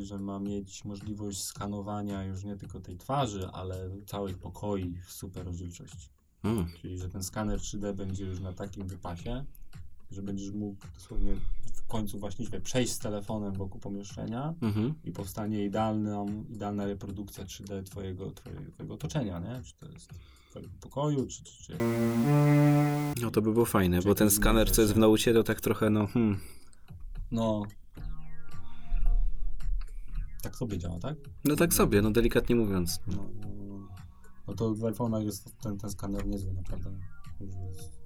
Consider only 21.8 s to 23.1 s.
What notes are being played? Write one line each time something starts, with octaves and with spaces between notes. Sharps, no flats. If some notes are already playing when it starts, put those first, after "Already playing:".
Already playing: A#2
D3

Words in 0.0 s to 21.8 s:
że ma mieć możliwość skanowania już nie tylko tej twarzy, ale całych pokoi w super rozdzielczości. Mm. Czyli, że ten skaner 3D będzie już na takim wypasie, że będziesz mógł dosłownie w końcu właściwie przejść z telefonem wokół pomieszczenia Mhm. i powstanie idealna, idealna reprodukcja 3D twojego, twojego, twojego otoczenia, nie? Czy to jest twojego pokoju, czy... czy,